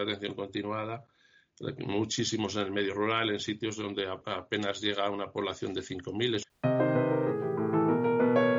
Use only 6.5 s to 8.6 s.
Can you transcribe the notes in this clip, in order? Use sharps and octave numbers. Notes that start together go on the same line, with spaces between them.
C3 D#5
D#3 C5
C3 B4
D#3 A#4
A2 G#4
E3 G4
A2 G#4
E3 A4
B2 A#4
A#4
B2 B4
C#5